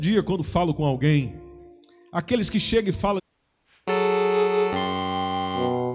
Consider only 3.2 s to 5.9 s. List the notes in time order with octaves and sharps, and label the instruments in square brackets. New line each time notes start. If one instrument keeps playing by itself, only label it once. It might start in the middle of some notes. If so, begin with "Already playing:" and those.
[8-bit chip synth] F#3 A4 [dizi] G#4
[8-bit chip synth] F#2 C6 [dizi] G5
[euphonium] B2